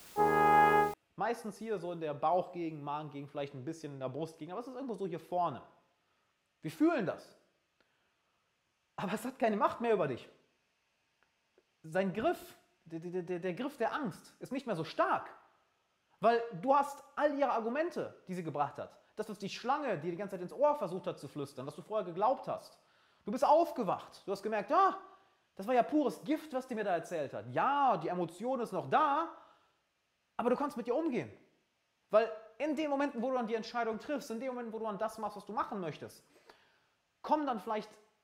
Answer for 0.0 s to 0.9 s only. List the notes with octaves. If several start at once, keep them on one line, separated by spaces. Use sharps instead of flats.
D#2 G#4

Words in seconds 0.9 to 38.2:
Meistens hier so in der Bauchgegend, Magengegend, vielleicht ein bisschen in der Brustgegend, aber es ist irgendwo so hier vorne. Wir fühlen das. Aber es hat keine Macht mehr über dich. Sein Griff, der, der, der Griff der Angst ist nicht mehr so stark. Weil du hast all ihre Argumente, die sie gebracht hat. Das, was die Schlange dir die ganze Zeit ins Ohr versucht hat zu flüstern, was du vorher geglaubt hast. Du bist aufgewacht. Du hast gemerkt, ja, das war ja pures Gift, was die mir da erzählt hat. Ja, die Emotion ist noch da, aber du kannst mit ihr umgehen. Weil in den Momenten, wo du dann die Entscheidung triffst, in den Momenten, wo du dann das machst, was du machen möchtest, kommen dann vielleicht